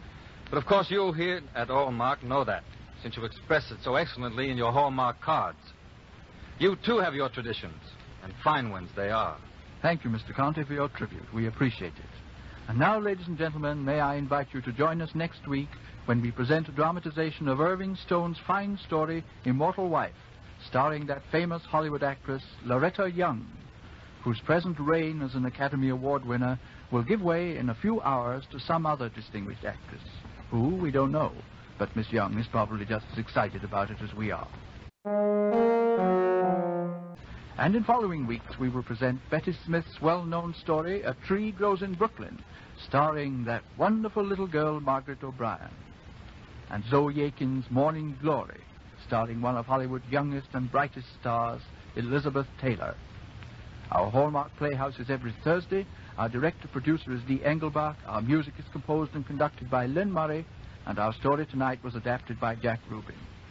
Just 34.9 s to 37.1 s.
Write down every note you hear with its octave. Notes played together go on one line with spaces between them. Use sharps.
G#3
A#3
F#3
F3